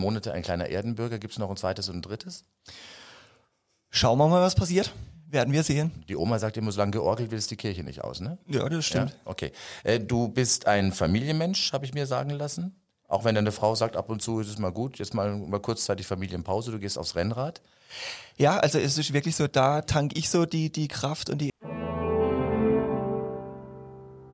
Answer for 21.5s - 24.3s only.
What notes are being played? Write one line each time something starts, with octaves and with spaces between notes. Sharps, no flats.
E2 A3
E2
G3
C3 C4
C2
A3
C3
G3